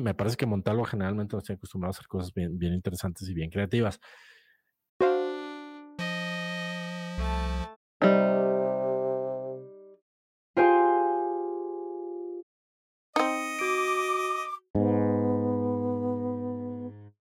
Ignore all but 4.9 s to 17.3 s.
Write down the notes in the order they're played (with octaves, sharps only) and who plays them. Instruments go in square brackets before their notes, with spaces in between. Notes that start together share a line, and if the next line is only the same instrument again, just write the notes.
[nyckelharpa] D4 [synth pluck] F#4 C5 F5
[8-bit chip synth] F3 [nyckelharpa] D#5
[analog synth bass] C2 [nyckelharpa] A3 A5
[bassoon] C3 [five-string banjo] G3 D#4
[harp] F4 G4 G#4 C5 F5 G#5
[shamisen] C4 D#4 [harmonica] D#5 [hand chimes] C#7
[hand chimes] F#4 D7 [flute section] D6
[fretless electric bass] G#2 [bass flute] B3